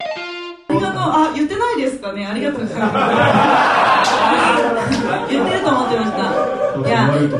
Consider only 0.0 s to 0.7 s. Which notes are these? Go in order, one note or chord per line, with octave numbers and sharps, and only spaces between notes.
F5
D#5
A5
F4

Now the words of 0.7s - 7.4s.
ありがとう。あ言ってないですかね。ありがとうございます。言ってると思ってました。いや